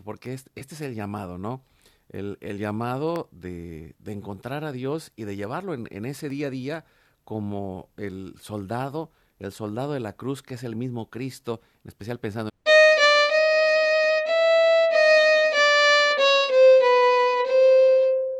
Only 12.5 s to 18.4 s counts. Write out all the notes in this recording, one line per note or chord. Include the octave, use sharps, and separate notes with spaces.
D#5
D5
D#5
E5
D#5
D5
C#5
C5
B4
C5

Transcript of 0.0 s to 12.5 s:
porque este, es el llamado, ¿no? El, el llamado de, de, encontrar a Dios y de llevarlo en ese día a día como el soldado, el soldado de la cruz, que es el mismo Cristo, en especial pensando